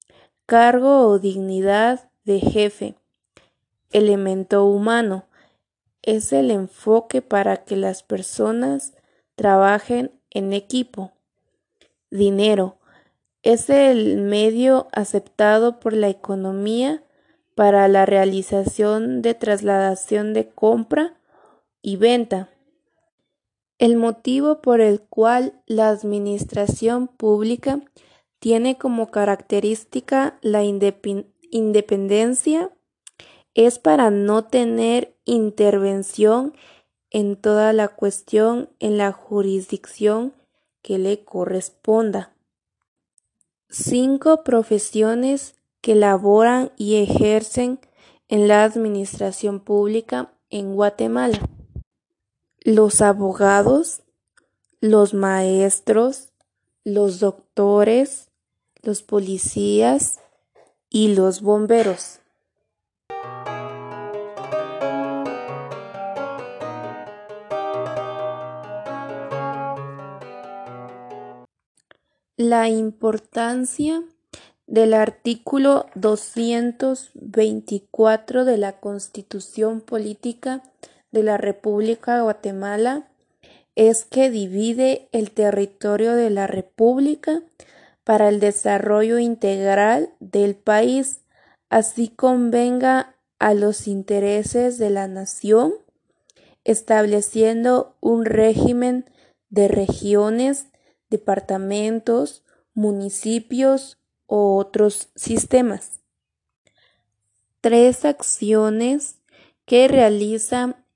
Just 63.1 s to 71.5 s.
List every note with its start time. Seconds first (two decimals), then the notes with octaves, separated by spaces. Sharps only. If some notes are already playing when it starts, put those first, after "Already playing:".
Already playing: G4 A#4
63.23 B2
63.46 B2 E4 G#4
63.69 B2
63.91 G#3
64.14 G#3
64.37 C#3 G4
64.44 E4
64.52 D#4 G4
64.59 E3
64.81 C#3 C#4 E4
65.04 C#3
65.26 G3 B3 D#4
65.48 C#3
65.71 G3 A#3
65.94 G3
66.16 A#2 A#3 C#4
66.38 G3 B3
66.60 A#2 B3 D#4
66.83 G#3
67.06 G#3
67.29 G#3
67.50 G3 D#4 G4
67.74 B2
67.86 E4
67.96 B2 D#4 G4
68.19 B2
68.41 B2
68.63 G#3
68.86 B2 C#4 E4
69.09 G#3
69.31 C#3 A#3 C#4
69.53 C#3
69.77 C#3
69.99 G3
70.21 G3 B3
70.43 G3
70.66 B2
70.89 B2
71.10 G#3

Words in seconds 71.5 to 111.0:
La importancia del artículo 224 de la Constitución Política de la República de Guatemala es que divide el territorio de la República para el desarrollo integral del país, así convenga a los intereses de la nación, estableciendo un régimen de regiones, departamentos, municipios u otros sistemas. Tres acciones que realiza